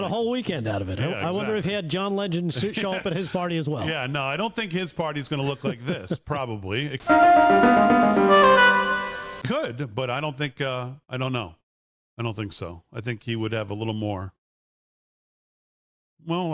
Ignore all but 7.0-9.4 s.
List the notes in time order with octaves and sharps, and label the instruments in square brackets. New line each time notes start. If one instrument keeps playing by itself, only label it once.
[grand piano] D#4 [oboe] F5
[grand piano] F4
D#4
G3
B3
G#3
B3
G#3
G3
[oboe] D5
C5
B4